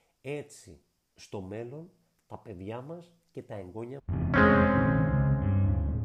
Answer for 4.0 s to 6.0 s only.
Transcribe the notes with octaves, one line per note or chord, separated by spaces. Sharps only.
F1 E2 C3
G#3 C4 C#4
A#1 C3 D#3
C#2 C#3
G2
D1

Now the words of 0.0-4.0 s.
έτσι στο μέλλον τα παιδιά μας και τα εγγόνια